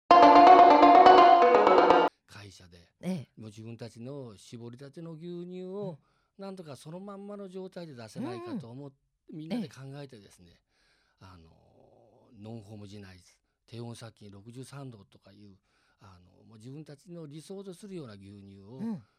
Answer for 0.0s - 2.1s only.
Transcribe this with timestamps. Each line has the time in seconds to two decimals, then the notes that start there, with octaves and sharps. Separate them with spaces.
0.11 F4
0.22 D4
0.35 F4
0.47 F#4
0.59 F4
0.70 D4
0.82 F4
0.95 F#4
1.06 F#4
1.18 F4
1.42 B3
1.55 G#3
1.67 F#3
1.78 F3
1.90 F3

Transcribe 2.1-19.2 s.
会社で、ええ。もう自分たちの絞りたての牛乳をなんとかそのまんまの状態で出せないかと思って、みんなで考えてですね、あのノンホームジナイズ 低温殺菌63度とかいう あのもう自分たちの理想とするような牛乳をうん、